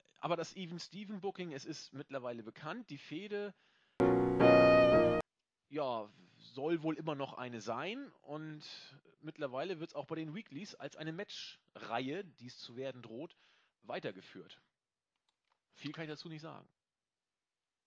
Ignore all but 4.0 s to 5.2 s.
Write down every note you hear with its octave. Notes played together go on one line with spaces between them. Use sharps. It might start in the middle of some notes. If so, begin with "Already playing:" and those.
Already playing: B2 F#3 C#4 F4 A#4
B2 F#3 C#4 F4 A#4 D#5
A#2 F3 A#3 D#4